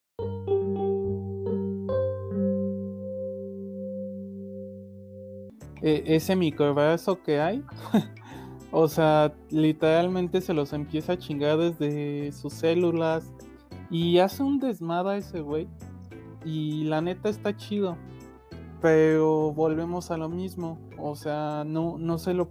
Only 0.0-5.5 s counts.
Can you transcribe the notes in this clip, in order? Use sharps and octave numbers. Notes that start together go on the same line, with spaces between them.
G2 A#4
G4
G3
G4
G2
G3 A#4
G2 C5
G3